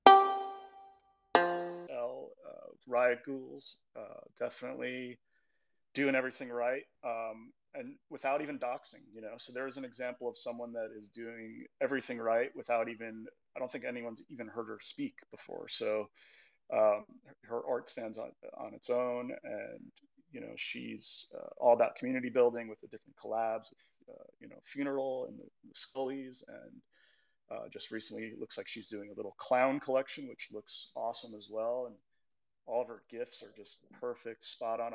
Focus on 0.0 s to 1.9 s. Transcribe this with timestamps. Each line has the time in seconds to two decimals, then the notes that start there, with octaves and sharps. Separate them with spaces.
0.06 G4
1.35 F3